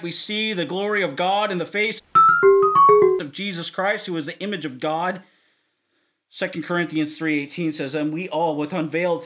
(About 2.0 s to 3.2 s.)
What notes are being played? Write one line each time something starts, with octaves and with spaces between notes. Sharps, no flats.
E6
F6
G4
D#6
C#6
G#4
F#4